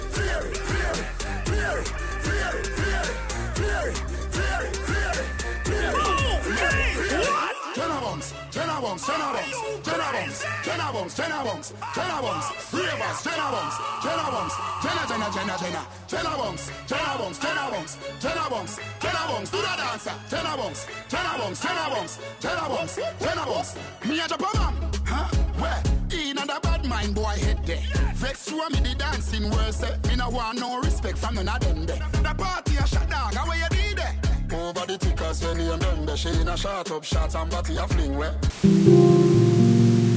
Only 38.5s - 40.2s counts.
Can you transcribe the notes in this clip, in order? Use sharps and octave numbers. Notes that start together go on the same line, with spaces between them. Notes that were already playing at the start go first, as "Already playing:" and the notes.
E3 G3
C#3 F4 G4
E3 G3
A#2
F#3 A#3
A#2